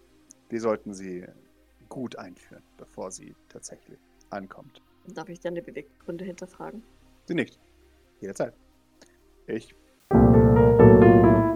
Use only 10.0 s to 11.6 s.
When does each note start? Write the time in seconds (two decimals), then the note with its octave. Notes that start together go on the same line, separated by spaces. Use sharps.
10.11 C2 A#2 F3 A3 C4 G4
10.34 A4
10.56 A#4
10.79 B1 A2 F#3 A#3 A4
11.02 F4
11.24 E4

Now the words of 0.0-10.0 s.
Die sollten sie gut einführen, bevor sie tatsächlich ankommt. Darf ich deine Beweggründe hinterfragen? Sie nicht. Jederzeit. Ich